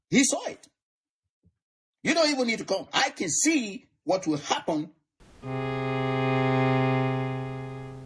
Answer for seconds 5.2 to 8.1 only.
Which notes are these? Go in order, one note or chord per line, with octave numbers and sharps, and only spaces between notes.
C3 G#4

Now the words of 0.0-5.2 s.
He saw it. You don't even need to come. I can see what will happen